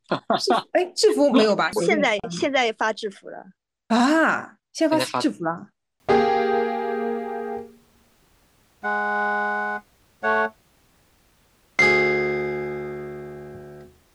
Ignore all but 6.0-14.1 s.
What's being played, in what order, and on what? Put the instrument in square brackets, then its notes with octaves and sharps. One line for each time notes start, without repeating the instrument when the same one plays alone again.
[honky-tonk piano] A#3 G4 G#4
[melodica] G#3 F#5
A3 C#5 F#5
[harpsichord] D2 G#4 [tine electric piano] C7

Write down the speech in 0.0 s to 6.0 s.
哎，制服没有吧？现在现在发制服了啊！现在发制服了。